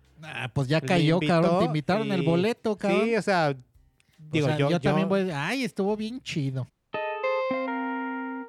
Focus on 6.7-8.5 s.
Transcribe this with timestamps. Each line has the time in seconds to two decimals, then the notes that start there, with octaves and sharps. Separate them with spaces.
6.94 G#4 A4 D#5 A5
7.23 C5
7.51 C4 F5
7.67 A#4